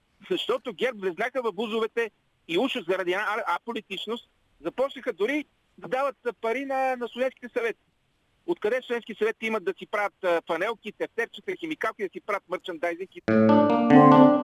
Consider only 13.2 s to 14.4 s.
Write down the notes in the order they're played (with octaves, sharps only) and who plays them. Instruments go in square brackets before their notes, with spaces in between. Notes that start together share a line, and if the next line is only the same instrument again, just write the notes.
[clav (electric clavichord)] A2
D4
A#3
[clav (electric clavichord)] D3 [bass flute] C4
[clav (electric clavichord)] D4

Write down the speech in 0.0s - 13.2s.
Защото ГЕРБ влезнаха в вузовете и уж заради една аполитичност започнаха дори да дават пари на, на студентските съвети. Откъде студентски съвети имат да си правят панелки, тефтерчета, химикалки, да си правят мърчандайзинг и